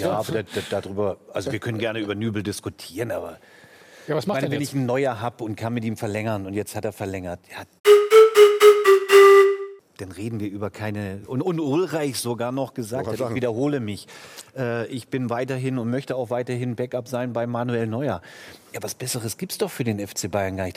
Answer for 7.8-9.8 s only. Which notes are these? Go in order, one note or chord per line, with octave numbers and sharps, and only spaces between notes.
G#4
A4
G#4
G#4
G4
G4